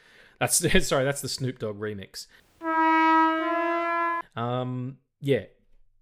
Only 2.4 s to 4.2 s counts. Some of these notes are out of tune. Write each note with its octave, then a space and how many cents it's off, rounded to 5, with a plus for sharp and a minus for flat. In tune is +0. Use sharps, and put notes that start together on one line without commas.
E4 -45
E4 +45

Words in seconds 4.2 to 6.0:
Um, yeah.